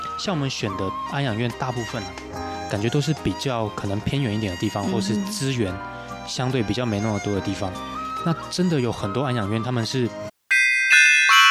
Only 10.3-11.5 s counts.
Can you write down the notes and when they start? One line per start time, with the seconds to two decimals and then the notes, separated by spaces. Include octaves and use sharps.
10.51 G6 B6 C7 D#7
10.91 F#6 G6 A6 C7 D#7 E7
11.06 E7
11.29 C#6 E6 D7 F#7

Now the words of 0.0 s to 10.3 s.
像我们选的安养院，大部分感觉都是比较可能偏远一点的地方，嗯、或是资源。相对比较没那么多的地方，那真的有很多安养院，他们是